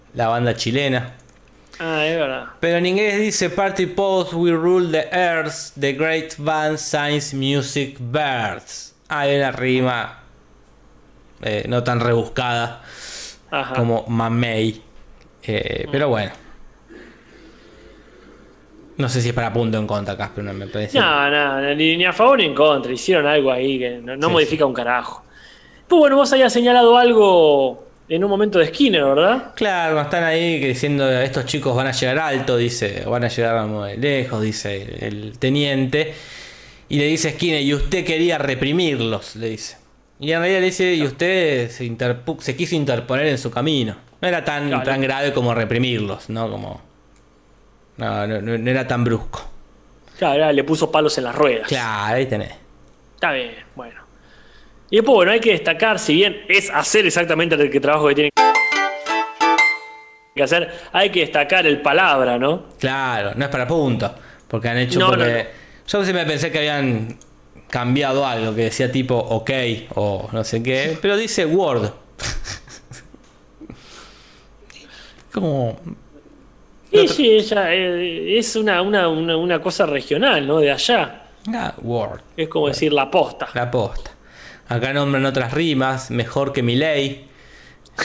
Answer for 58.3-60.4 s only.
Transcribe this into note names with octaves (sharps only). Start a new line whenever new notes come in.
C4 E4 A4
C6
D4 G4
A3 E4 A4
B3 E4 A4 D6
C6